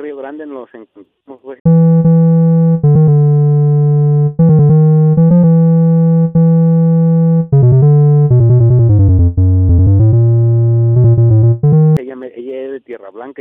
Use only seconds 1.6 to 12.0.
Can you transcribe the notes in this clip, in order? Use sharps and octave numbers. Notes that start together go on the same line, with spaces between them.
E3
E3
D3
D#3
D3
E3
D#3
D3
D#3
E3
F3
E3
E3
C#3
B2
C3
D3
B2
A#2
B2
A#2
B2
A#2
G#2
G2
F#2
F2
F#2
F2
F#2
G2
A2
A#2
B2
A#2
A#2
A2
A#2
D3
D#3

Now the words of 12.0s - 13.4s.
ella, me- ella es de Tierra Blanca